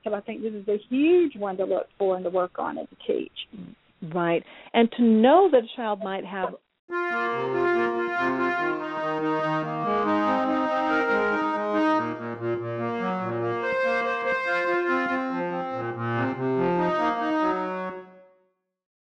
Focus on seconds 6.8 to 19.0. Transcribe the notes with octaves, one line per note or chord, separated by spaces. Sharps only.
F4
A#3
C3
F4
A#3
F4
C3
F4
D#3
D#4
D#3
D#4
D#3
A#3
G#3
D#4
C4
D#4
C4
A#4
G#3
D#4
G#3
D#4
A#2
A#2
A#2
A#2
A#3
F#3
A#2
A#3
C5
A#3
C5
C5
F4
F4
C4
C4
F3
C4
A#2
A#2
C3
C3
F3
D#4
A#3
D#4
F#3